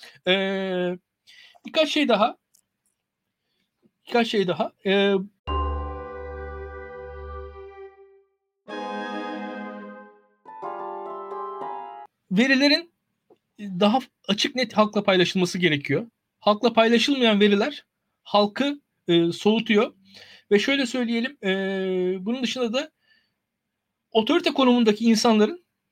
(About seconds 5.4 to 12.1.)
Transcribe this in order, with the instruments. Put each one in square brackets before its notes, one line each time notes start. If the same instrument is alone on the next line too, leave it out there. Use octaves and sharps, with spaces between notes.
[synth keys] D2 [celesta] D4 C6 F7 [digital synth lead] G4 [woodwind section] B4
[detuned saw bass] G#3 [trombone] B3 [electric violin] D#4 G#5 [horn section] G#4 C5
[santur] B4 A5
G3 F4 G#4 F5
A5
E5 C6
G4 G#4 G5 C6
F5 G#5 A#5 B5